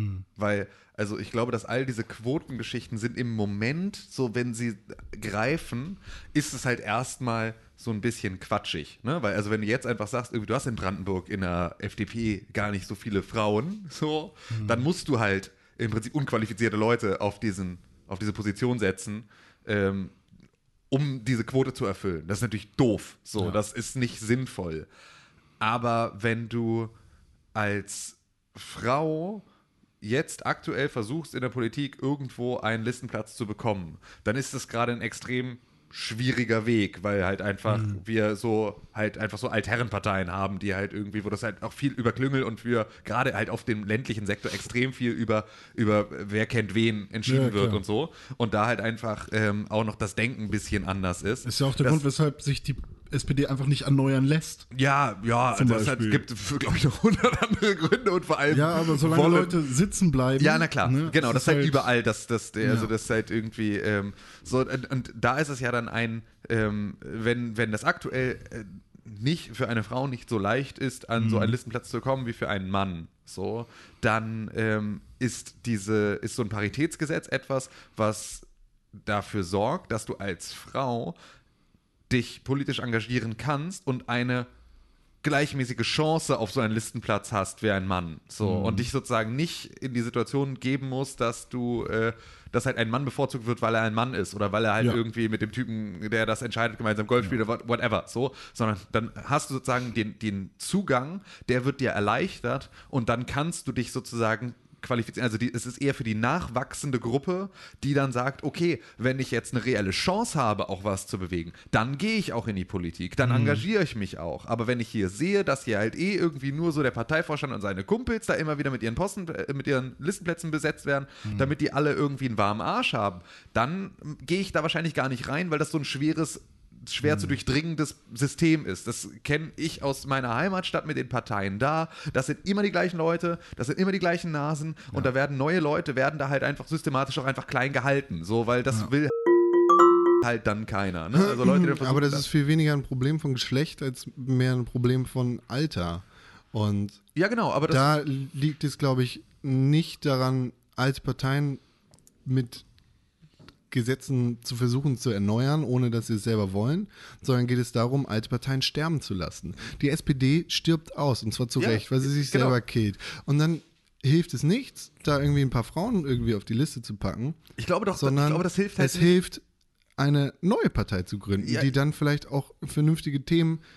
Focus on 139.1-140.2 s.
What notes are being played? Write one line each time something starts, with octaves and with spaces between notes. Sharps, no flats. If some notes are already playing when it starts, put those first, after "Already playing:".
Already playing: A#4
F4
F4
D6
F4 C6 E6
F4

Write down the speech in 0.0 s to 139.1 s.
Weil, also ich glaube, dass all diese Quotengeschichten sind im Moment, so wenn sie greifen, ist es halt erstmal so ein bisschen quatschig. Ne? Weil, also wenn du jetzt einfach sagst, irgendwie, du hast in Brandenburg in der FDP gar nicht so viele Frauen, so, dann musst du halt im Prinzip unqualifizierte Leute auf diesen, auf diese Position setzen, ähm, um diese Quote zu erfüllen. Das ist natürlich doof. So, das ist nicht sinnvoll. Aber wenn du als Frau jetzt aktuell versuchst, in der Politik irgendwo einen Listenplatz zu bekommen, dann ist das gerade ein extrem schwieriger Weg, weil halt einfach wir so halt einfach so Altherrenparteien haben, die halt irgendwie, wo das halt auch viel über Klüngel und für gerade halt auf dem ländlichen Sektor extrem viel über, über wer kennt wen entschieden Ja, wird und so. Und da halt einfach ähm, auch noch das Denken ein bisschen anders ist. Ist ja auch der das, Grund, weshalb sich die SPD einfach nicht erneuern lässt. Ja, ja, also es hat, Beispiel. gibt, glaube ich, noch hundert andere Gründe und vor allem. Ja, aber solange wollen- Leute sitzen bleiben. Ja, na klar, ne, genau, das ist halt, halt überall, das, das, also Ja. das ist halt irgendwie ähm, so, und, und da ist es ja dann ein, ähm, wenn, wenn das aktuell äh, nicht für eine Frau nicht so leicht ist, an Mhm. so einen Listenplatz zu kommen wie für einen Mann, so, dann ähm, ist diese, ist so ein Paritätsgesetz etwas, was dafür sorgt, dass du als Frau dich politisch engagieren kannst und eine gleichmäßige Chance auf so einen Listenplatz hast wie ein Mann. So Mhm. und dich sozusagen nicht in die Situation geben musst, dass du, äh, dass halt ein Mann bevorzugt wird, weil er ein Mann ist oder weil er halt Ja. irgendwie mit dem Typen, der das entscheidet, gemeinsam Golf spielt oder what- whatever. So, sondern dann hast du sozusagen den, den Zugang, der wird dir erleichtert und dann kannst du dich sozusagen qualifizieren. Also die, es ist eher für die nachwachsende Gruppe, die dann sagt, okay, wenn ich jetzt eine reelle Chance habe, auch was zu bewegen, dann gehe ich auch in die Politik, dann engagiere ich mich auch. Aber wenn ich hier sehe, dass hier halt eh irgendwie nur so der Parteivorstand und seine Kumpels da immer wieder mit ihren Posten, äh, mit ihren Listenplätzen besetzt werden, damit die alle irgendwie einen warmen Arsch haben, dann ähm, gehe ich da wahrscheinlich gar nicht rein, weil das so ein schweres schwer zu durchdringendes System ist. Das kenne ich aus meiner Heimatstadt mit den Parteien da. Das sind immer die gleichen Leute, das sind immer die gleichen Nasen und da werden neue Leute, werden da halt einfach systematisch auch einfach klein gehalten, so, weil das will